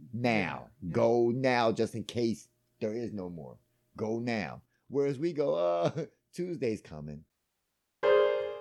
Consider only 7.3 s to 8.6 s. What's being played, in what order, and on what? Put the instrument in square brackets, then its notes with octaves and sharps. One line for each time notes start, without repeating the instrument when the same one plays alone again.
[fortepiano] G#4 A#4 C5 D5